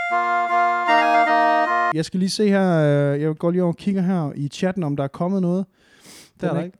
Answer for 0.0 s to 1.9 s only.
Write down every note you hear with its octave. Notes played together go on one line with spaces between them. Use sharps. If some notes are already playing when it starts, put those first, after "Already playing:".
Already playing: F5
A#3 F4
A#3 F4
A#3 D#4 A#5
F5
G#5
F5
A#3 D#4 D#5
A#3 F4